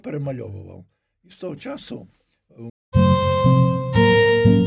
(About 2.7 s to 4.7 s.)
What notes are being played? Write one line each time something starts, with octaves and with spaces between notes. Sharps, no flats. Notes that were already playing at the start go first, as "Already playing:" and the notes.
F#2 C#3 F#3 A3 C5
C3 F3 C4
A2 F#3 A#3 A#4
A2 F#3 A#3 C#4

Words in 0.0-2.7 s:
перемальовував. І з того часу у